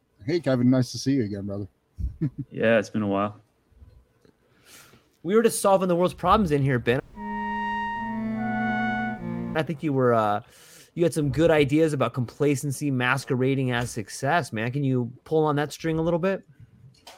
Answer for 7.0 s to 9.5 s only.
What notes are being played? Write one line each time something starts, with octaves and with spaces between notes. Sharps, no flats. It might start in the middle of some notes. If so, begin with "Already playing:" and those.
G#3 A#5
B2 A3
F#5
A#2 F3